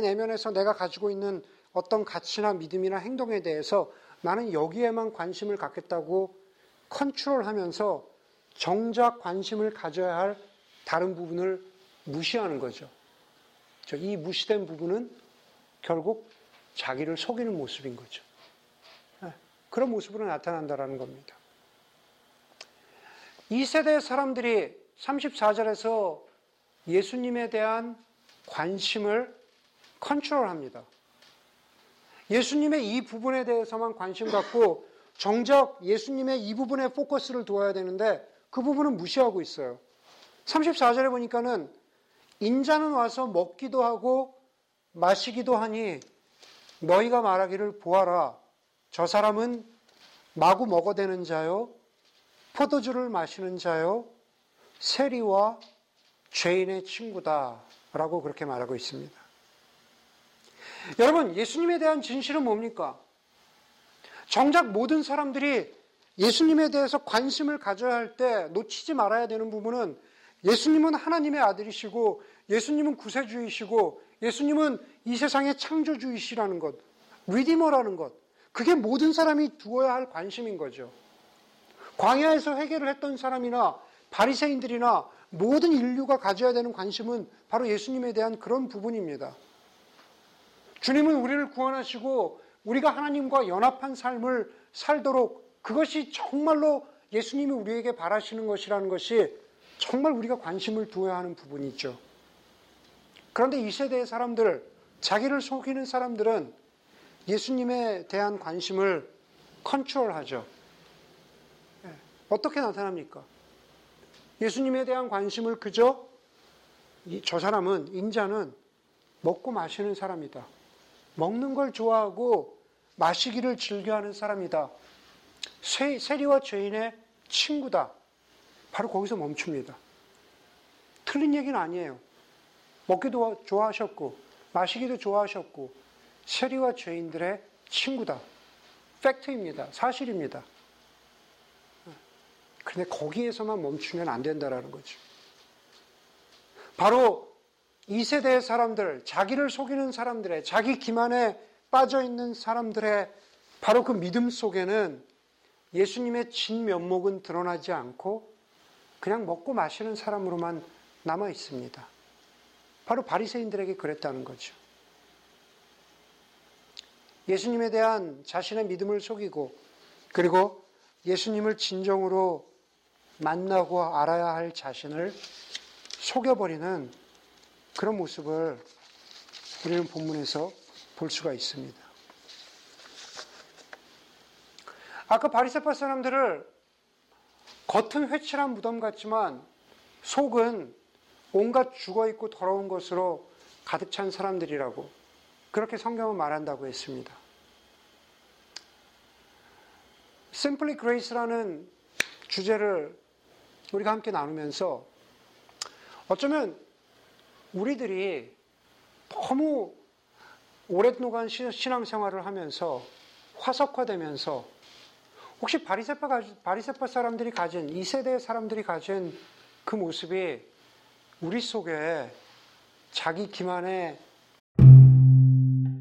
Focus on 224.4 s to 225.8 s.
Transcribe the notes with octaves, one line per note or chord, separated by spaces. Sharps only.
C3 C4